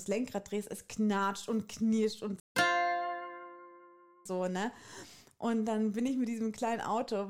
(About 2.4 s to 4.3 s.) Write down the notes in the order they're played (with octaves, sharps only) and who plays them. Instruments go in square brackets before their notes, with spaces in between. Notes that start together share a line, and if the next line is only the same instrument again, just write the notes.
[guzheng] F4 C5